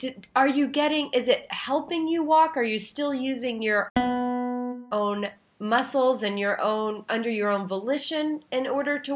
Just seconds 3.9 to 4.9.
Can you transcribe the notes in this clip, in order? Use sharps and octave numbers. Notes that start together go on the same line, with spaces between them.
B3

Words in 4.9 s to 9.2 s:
own muscles and your own under your own volition in order to